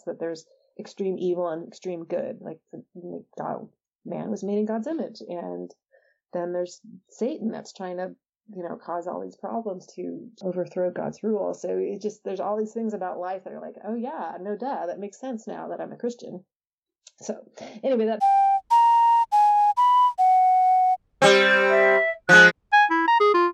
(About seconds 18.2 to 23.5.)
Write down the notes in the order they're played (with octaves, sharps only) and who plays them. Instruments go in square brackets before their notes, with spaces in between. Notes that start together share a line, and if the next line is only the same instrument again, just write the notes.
[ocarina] G5
A#5
G#5
B5
F#5
[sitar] G3 C4
[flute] E5
[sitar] F3 G#3 [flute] F#6
[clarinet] G#5
E4
A#5
G#4
F4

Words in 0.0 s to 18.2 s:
that there's extreme evil and extreme good. Like God, man was made in God's image, and then there's Satan that's trying to you know cause all these problems to overthrow God's rule. So it just there's all these things about life that are like, oh yeah, no duh, that makes sense now that I'm a Christian. So anyway, that